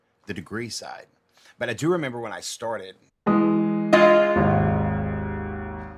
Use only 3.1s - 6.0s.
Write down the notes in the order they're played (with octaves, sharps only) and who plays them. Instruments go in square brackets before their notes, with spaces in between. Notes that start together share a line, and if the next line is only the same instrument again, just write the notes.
[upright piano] E3 G#3 D#6
[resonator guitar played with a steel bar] G#3 F4 D#5
[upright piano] G#1 D#2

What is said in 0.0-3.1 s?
the degree side, but I do remember when I started,